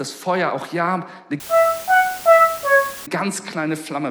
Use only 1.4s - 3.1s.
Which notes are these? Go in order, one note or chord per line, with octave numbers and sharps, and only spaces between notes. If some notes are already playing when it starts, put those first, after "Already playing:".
E5
F#5
E5
C#5